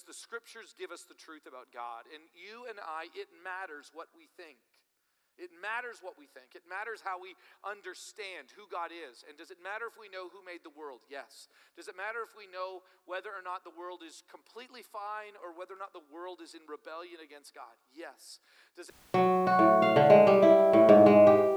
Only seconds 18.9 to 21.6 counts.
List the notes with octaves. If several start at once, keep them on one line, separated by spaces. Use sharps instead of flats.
F#3
F#4
A2
F5
D3
G#3
G3
E4
A2
G#2
G#3
G4